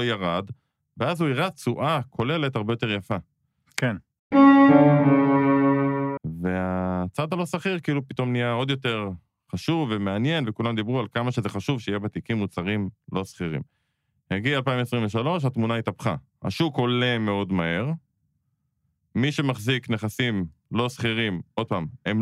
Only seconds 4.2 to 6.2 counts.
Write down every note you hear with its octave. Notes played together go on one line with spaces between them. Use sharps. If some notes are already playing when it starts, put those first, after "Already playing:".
C#4
D3
C#3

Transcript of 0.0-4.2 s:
ירד, ואז הוא הראה תשואה כוללת הרבה יותר יפה. כן.